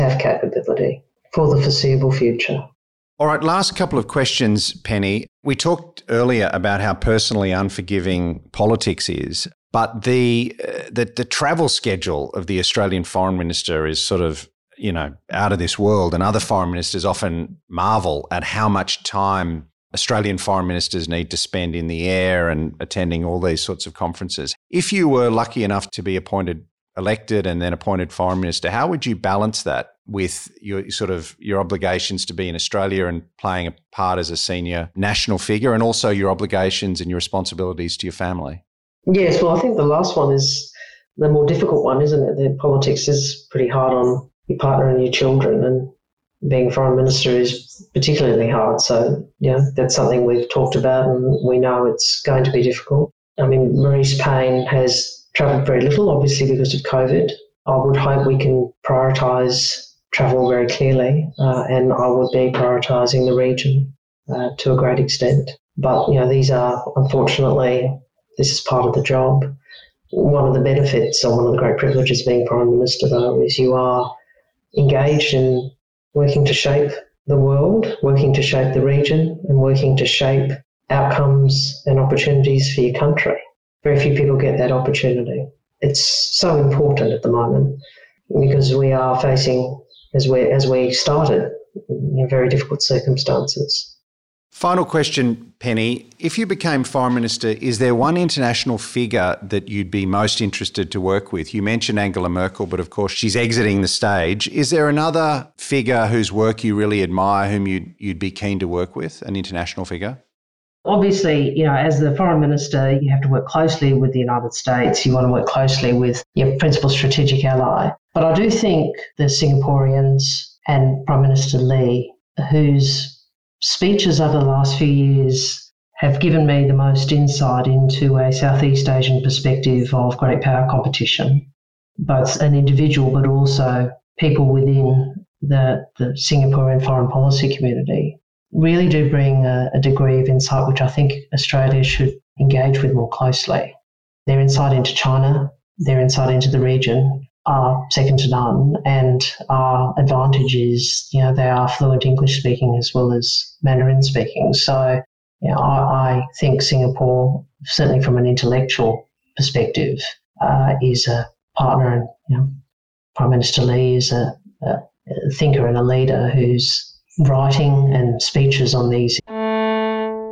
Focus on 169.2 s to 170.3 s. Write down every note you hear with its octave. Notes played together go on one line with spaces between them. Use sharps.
A3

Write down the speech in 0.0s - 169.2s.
have capability for the foreseeable future. All right, last couple of questions, Penny. We talked earlier about how personally unforgiving politics is. But the, uh, the the travel schedule of the Australian foreign minister is sort of you know out of this world, and other foreign ministers often marvel at how much time Australian foreign ministers need to spend in the air and attending all these sorts of conferences. If you were lucky enough to be appointed elected and then appointed foreign minister, how would you balance that with your sort of your obligations to be in Australia and playing a part as a senior national figure and also your obligations and your responsibilities to your family? Yes, well, I think the last one is the more difficult one, isn't it? The politics is pretty hard on your partner and your children, and being foreign minister is particularly hard. So, yeah, that's something we've talked about, and we know it's going to be difficult. I mean, Marise Payne has travelled very little, obviously, because of COVID. I would hope we can prioritise travel very clearly, uh, and I would be prioritising the region uh, to a great extent. But, you know, these are unfortunately this is part of the job. One of the benefits or one of the great privileges being Prime Minister, though, is you are engaged in working to shape the world, working to shape the region, and working to shape outcomes and opportunities for your country. Very few people get that opportunity. It's so important at the moment because we are facing, as we as we started, very difficult circumstances. Final question, Penny. If you became Foreign Minister, is there one international figure that you'd be most interested to work with? You mentioned Angela Merkel, but of course she's exiting the stage. Is there another figure whose work you really admire, whom you'd, you'd be keen to work with, an international figure? Obviously, you know, as the foreign minister, you have to work closely with the United States. You want to work closely with your principal strategic ally. But I do think the Singaporeans and Prime Minister Lee, whose speeches over the last few years have given me the most insight into a Southeast Asian perspective of great power competition, both an individual but also people within the, the Singaporean foreign policy community. Really do bring a, a degree of insight which I think Australia should engage with more closely. Their insight into China, their insight into the region, are second to none, and our advantage is, you know, they are fluent English speaking as well as Mandarin speaking. So, you know, I, I think Singapore, certainly from an intellectual perspective, uh, is a partner, and you know, Prime Minister Lee is a, a thinker and a leader whose writing and speeches on these